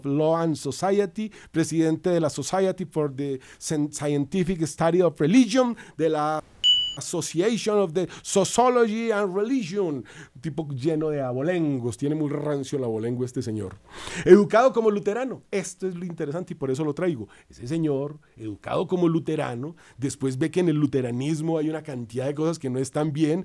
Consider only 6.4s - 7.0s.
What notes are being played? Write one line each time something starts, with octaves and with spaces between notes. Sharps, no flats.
F#7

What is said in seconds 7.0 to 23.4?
Association of the Sociology and Religion, tipo lleno de abolengos, tiene muy rancio el abolengo este señor. Educado como luterano, esto es lo interesante y por eso lo traigo. Ese señor, educado como luterano, Después ve que en el luteranismo hay una cantidad de cosas que no están bien,